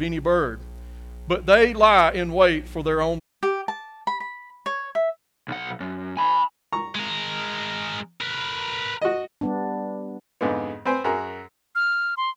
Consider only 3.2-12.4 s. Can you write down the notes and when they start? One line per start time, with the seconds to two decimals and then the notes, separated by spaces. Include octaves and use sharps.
3.43 G4
3.68 A5
4.07 B5
4.20 B5
4.66 C#5
4.95 E5
5.48 B1 F#5
5.80 F#2
6.17 G#5 B5
6.72 A#5 C#6
6.95 G#3 A#4
8.21 A#4 B4
9.02 F#4 D#5
9.41 G3 B3 D4
10.41 F2 G#2 D3 G#3 B3
10.86 C4 B4 C5 G#5
11.04 F#2 F#4 G#4 A#4 A#5
11.75 F6
12.17 C6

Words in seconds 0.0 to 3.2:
any bird. But they lie in wait for their own